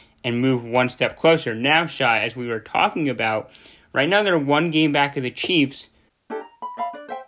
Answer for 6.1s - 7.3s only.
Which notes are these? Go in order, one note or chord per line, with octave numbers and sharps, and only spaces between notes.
D4 E4 G4 A4
A#5
B5
D5 E5 F5 B5
D4 D5
C5 E5 G5